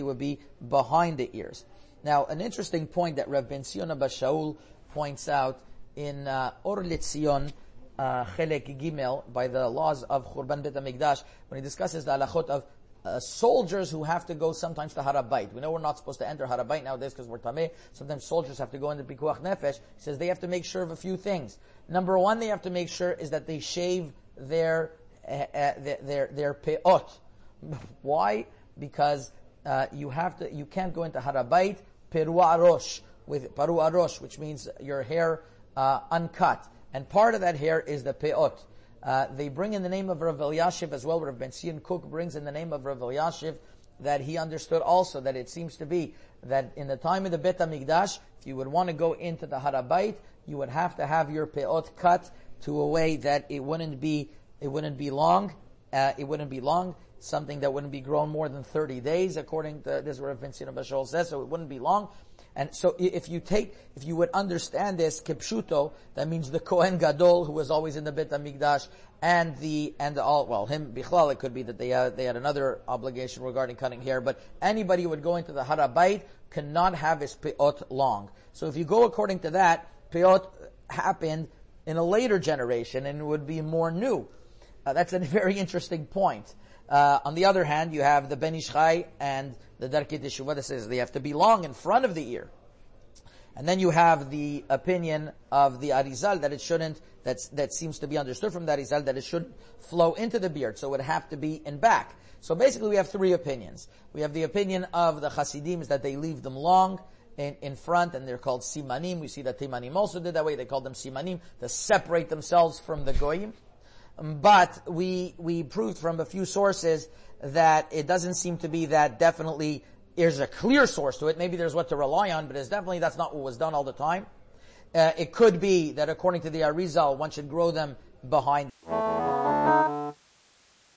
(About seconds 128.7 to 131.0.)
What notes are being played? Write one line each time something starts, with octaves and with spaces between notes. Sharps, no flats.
E2
A3
E2
B3
C#3
D2 D4
D3 D#4
D3